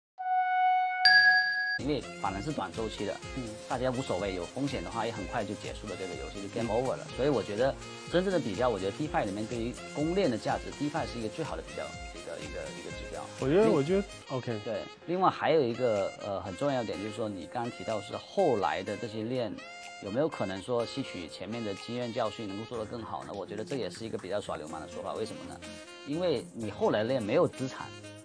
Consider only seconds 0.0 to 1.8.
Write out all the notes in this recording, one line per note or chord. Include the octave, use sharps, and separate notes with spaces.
F#5
G#6